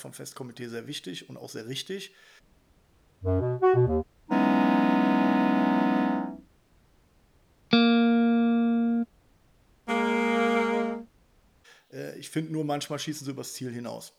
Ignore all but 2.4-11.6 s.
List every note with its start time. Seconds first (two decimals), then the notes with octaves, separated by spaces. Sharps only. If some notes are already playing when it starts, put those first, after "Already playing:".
3.23 F#2
3.39 B2
3.61 F#4
3.75 B2
3.87 D#2
4.31 E3 F#3 G#3 B3 C#4 D#4
7.73 A#3
9.88 G#3 A#3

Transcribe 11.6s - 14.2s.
Äh, ich finde nur, manchmal schießen sie übers Ziel hinaus.